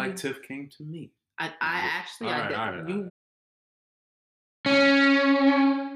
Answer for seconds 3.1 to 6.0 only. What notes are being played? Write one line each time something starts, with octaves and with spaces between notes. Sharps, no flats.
C#4